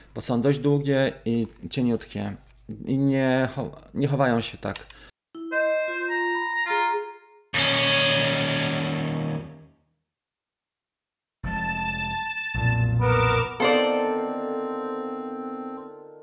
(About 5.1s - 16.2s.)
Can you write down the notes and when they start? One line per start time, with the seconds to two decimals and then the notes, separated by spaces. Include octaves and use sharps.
5.35 E4
5.52 C5 D#5
5.88 F4
6.09 A#5
6.35 B5
6.66 F4 G#4 A#5
7.54 D#2 C#4
11.43 F1 F3 G#3 A5
12.54 B1 F2 A#2
13.00 B3 A#4 D6 E7
13.60 D3 D#3 B3 C4 F4 A4 C5 D5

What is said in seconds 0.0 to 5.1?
bo są dość długie i cieniutkie i nie, nie chowają się tak